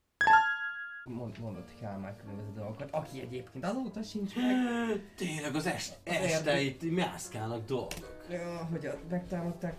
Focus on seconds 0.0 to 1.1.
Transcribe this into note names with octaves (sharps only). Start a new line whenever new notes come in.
G#6
A5
F6